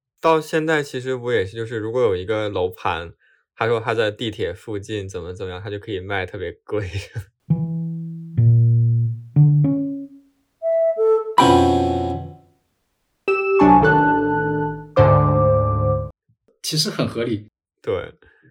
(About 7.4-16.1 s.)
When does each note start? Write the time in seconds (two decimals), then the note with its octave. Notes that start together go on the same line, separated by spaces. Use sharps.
7.50 E3
8.38 A#2
9.36 D3
9.64 C#4
10.62 E5
10.97 A4
11.38 F2 B2 E3 C#4 G5 B5
13.28 G4 E6 E7
13.59 C2 F#3 D4 G#5 A5 C#6
13.81 A1 D#3 D4 A4 A5 F#6
14.96 D2 G#2 D3 C5 D6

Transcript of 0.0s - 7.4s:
到现在其实不也是，就是如果有一个楼盘，他说他在地铁附近怎么怎么样，他就可以卖特别贵。